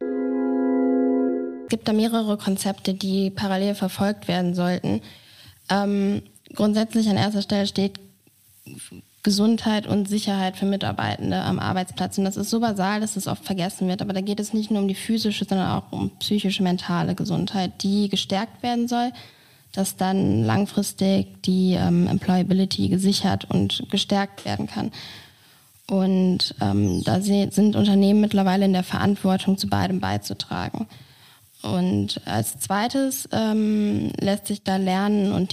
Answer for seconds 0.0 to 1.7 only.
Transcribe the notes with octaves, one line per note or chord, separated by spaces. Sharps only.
C4 F4 G#4 B4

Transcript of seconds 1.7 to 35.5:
gibt da mehrere Konzepte, die parallel verfolgt werden sollten. Ähm, grundsätzlich an erster Stelle steht Gesundheit und Sicherheit für Mitarbeitende am Arbeitsplatz. Und das ist so basal, dass es oft vergessen wird. Aber da geht es nicht nur um die physische, sondern auch um psychische, mentale Gesundheit, die gestärkt werden soll, dass dann langfristig die ähm, Employability gesichert und gestärkt werden kann. Und ähm, da sind Unternehmen mittlerweile in der Verantwortung, zu beidem beizutragen. Und als zweites ähm, lässt sich da Lernen und